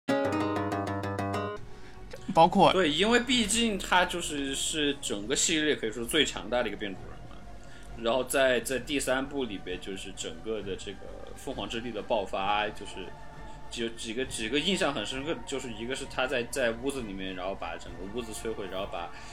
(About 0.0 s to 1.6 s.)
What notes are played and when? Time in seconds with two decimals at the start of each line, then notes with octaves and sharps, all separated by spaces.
0.09 G#3 C#4
0.25 G2
0.32 D#4
0.40 G#3
0.56 G2
0.72 G2
0.87 G2
1.03 G2
1.19 G2
1.34 G#3